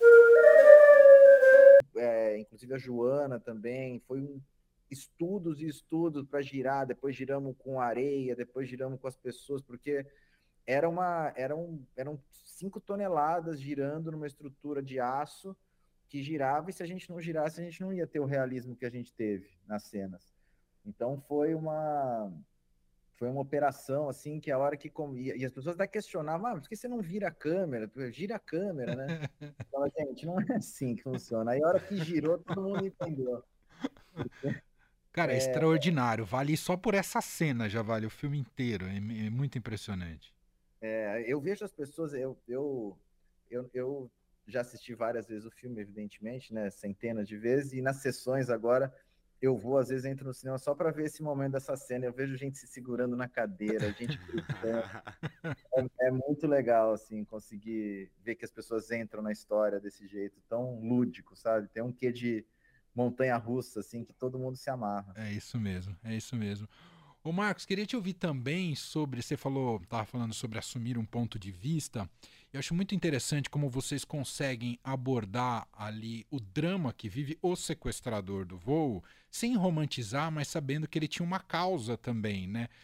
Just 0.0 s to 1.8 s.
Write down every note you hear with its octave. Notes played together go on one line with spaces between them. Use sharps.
A#4
A#4
A#4
D#5
D5
D#5
C#5
D5
D5
C#5
C#5
C5
C5
C#5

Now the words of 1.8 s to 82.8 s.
é, inclusive a Joana também, foi um estudos e estudos para girar, depois giramos com areia, depois giramos com as pessoas, porque era uma, eram, eram cinco toneladas girando numa estrutura de aço, que girava, e se a gente não girasse, a gente não ia ter o realismo que a gente teve nas cenas. Então foi uma foi uma operação assim que a hora que comia, e as pessoas até questionavam, ah, por que você não vira a câmera? Gira a câmera, né? Então, gente, não é assim que funciona. Aí a hora que girou, todo mundo entendeu. Cara, é, é extraordinário. Vale só por essa cena, já vale o filme inteiro. É, é muito impressionante. É, eu vejo as pessoas, eu, eu, eu, eu já assisti várias vezes o filme, evidentemente, né? Centenas de vezes, e nas sessões agora eu vou, às vezes, entro no cinema só para ver esse momento dessa cena. Eu vejo gente se segurando na cadeira, gente é, é, muito legal, assim, conseguir ver que as pessoas entram na história desse jeito tão lúdico, sabe? Tem um quê de montanha russa, assim, que todo mundo se amarra. É isso mesmo, é isso mesmo. Ô Marcos, queria te ouvir também sobre, você falou, estava falando sobre assumir um ponto de vista. Eu acho muito interessante como vocês conseguem abordar ali o drama que vive o sequestrador do voo, sem romantizar, mas sabendo que ele tinha uma causa também, né?